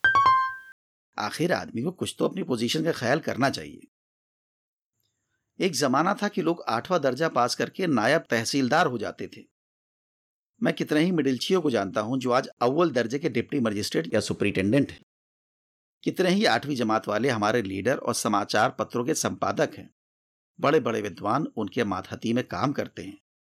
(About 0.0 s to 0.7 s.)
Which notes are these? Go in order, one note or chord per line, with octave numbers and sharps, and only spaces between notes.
G6
C#6
C6